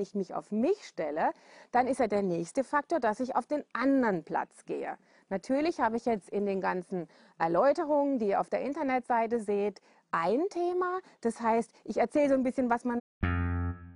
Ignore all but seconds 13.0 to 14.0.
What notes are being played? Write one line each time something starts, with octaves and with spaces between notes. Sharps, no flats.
F2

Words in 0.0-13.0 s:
ich mich auf mich stelle, dann ist ja der nächste Faktor, dass ich auf den anderen Platz gehe. Natürlich habe ich jetzt in den ganzen Erläuterungen, die ihr auf der Internetseite seht, ein Thema. Das heißt, ich erzähle so ein bisschen, was man